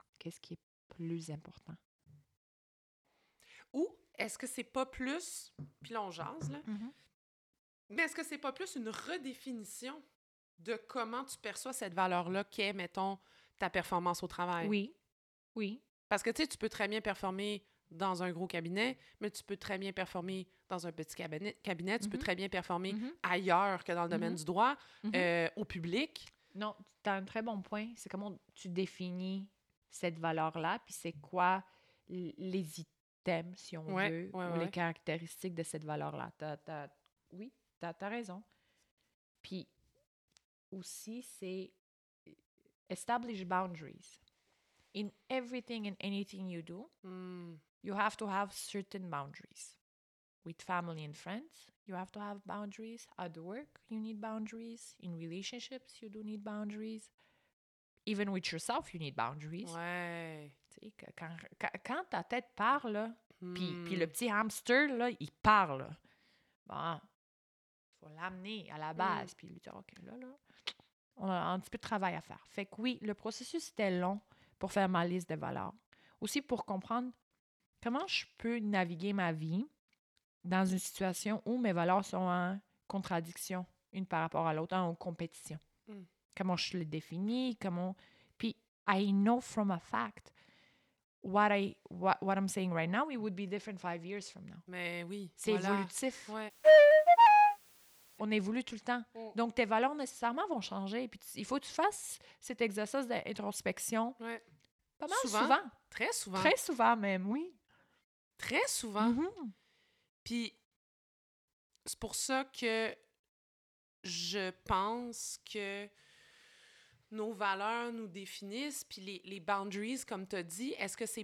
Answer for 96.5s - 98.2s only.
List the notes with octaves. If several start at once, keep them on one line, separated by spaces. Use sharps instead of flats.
D#5
D5
D#5
F5
A#5
G#5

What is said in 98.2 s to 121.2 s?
On évolue tout le temps. Mm. Donc, tes valeurs nécessairement vont changer. Puis, tu- il faut que tu fasses cet exercice d'introspection Ouais. pas mal Souvent. souvent. Très souvent. Très souvent même, oui. Très souvent. Mhm. Puis c'est pour ça que je pense que nos valeurs nous définissent, puis les, les boundaries, comme tu as dit, est-ce que ces